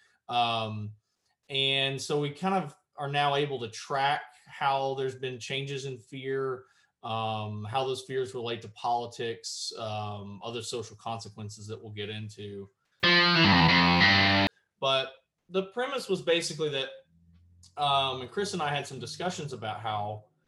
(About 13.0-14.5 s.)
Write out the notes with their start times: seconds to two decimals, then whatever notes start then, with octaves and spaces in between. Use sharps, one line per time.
13.04 F3
13.35 E3
13.44 G2
13.52 F2
13.60 E2
13.68 F2
14.00 G2